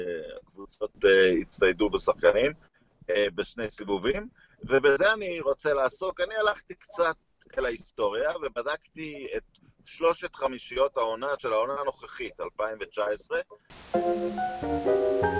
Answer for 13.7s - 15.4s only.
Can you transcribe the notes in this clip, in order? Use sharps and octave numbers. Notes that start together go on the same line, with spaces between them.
G#3 F4 C5 F5
F#5
D#2 D4 A#4 F5
C#4 F#4 G4 B4 D#5
F2 G#4 G#5 A#5 G6